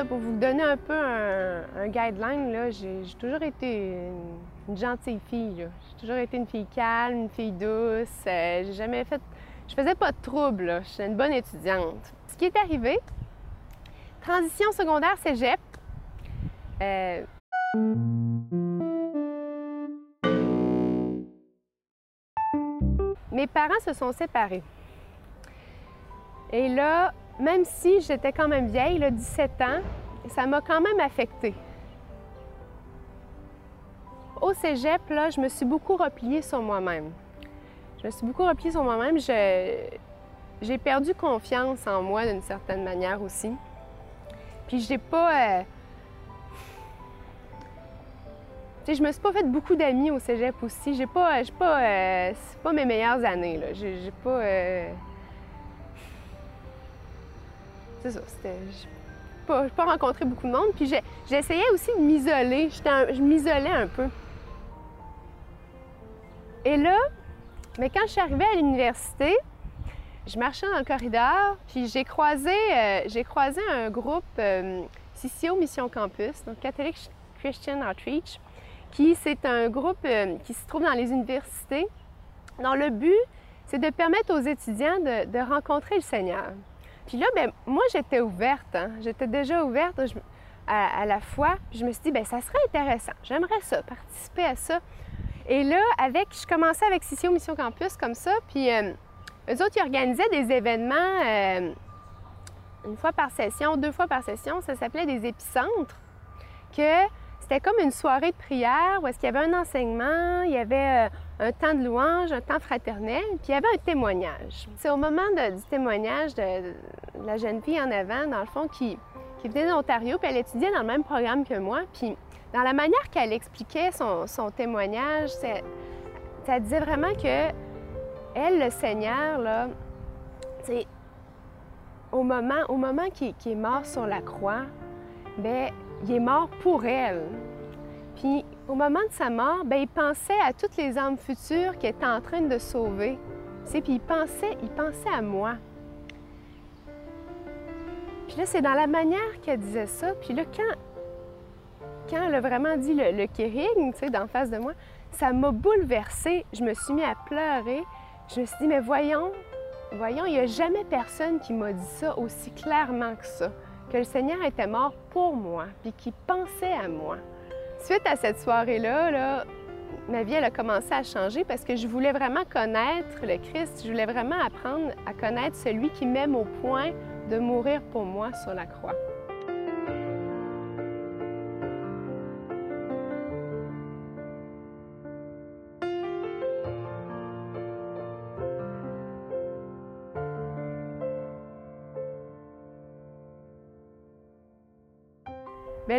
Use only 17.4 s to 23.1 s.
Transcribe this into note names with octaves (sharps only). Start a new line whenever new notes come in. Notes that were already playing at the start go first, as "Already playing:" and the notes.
F#5
A3
A#2
F3
E4
D4
B1 B2 F3 A4 C5
A5
D4
C2
G4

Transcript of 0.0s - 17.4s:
pour vous donner un peu un, guideline, j'ai, toujours été une, gentille fille. J'ai toujours été une fille calme, une fille douce. Euh, j'ai jamais fait. Je faisais pas de trouble. J'étais une bonne étudiante. Ce qui est arrivé, transition secondaire cégep, euh,